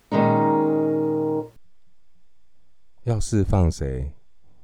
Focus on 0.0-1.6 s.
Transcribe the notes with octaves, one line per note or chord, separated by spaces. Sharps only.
A#2 D#3 G#3 C#4 D#4